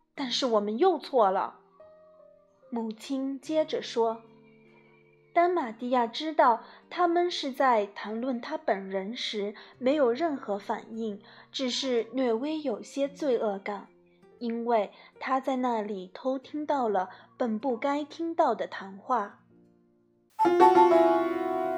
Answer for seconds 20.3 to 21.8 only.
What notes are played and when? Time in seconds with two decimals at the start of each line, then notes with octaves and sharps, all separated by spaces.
20.39 A5
20.44 F4 G#5
20.60 F#4 A5
20.75 F4 A5
20.91 E4 G#5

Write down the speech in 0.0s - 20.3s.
但是我们又错了。母亲接着说：“当玛蒂亚知道他们是在谈论他本人时，没有任何反应，只是略微有些罪恶感。”因为他在那里偷听到了本不该听到的谈话，